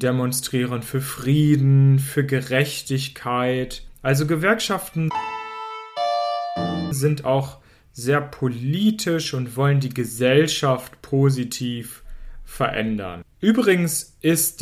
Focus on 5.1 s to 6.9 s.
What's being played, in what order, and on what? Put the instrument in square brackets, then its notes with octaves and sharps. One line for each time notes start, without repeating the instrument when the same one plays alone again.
[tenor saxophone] A4 [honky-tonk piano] A5 B5
[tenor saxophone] D5 [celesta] F5
[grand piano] F2 A2 D#3 [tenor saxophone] D5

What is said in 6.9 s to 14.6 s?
sind auch sehr politisch und wollen die Gesellschaft positiv verändern. Übrigens ist